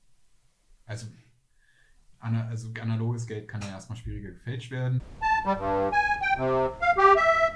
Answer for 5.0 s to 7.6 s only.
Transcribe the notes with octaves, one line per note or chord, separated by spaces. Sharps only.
A5
G3
G2
G#5
G5
C3
F5
G4
E5